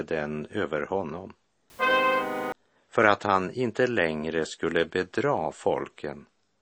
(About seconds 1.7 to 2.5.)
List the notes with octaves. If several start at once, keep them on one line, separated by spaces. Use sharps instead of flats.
C3 D#3 G#3 B3 C5